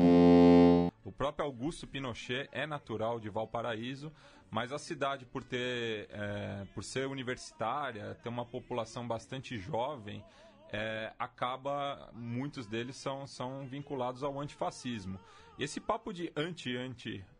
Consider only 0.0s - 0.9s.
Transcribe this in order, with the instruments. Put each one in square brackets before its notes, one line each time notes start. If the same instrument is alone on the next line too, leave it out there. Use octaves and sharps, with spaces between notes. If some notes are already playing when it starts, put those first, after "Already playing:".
Already playing: [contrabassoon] F2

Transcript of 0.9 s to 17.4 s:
O próprio Augusto Pinochet é natural de Valparaíso, mas a cidade por ter, é, por ser universitária, ter uma população bastante jovem, é, acaba muitos deles são, são vinculados ao antifascismo. Esse papo de anti-anti